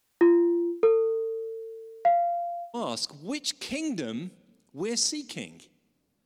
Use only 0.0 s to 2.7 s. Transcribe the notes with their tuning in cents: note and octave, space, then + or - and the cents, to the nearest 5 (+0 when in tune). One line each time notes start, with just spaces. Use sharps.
F4 -30
A4 +35
F5 -15